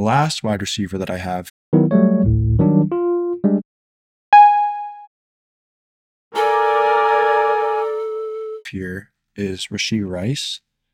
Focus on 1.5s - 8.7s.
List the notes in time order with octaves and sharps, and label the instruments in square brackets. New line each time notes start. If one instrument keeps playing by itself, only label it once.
[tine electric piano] D#3 F#3 B3 E4
F#3 G3 A3 C#5
A1 D2 A2
D#3 F#3 G3 D4
F4
G3 G#3 D4
[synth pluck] G#5
[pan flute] A4 [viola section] A#4 D5 [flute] G#5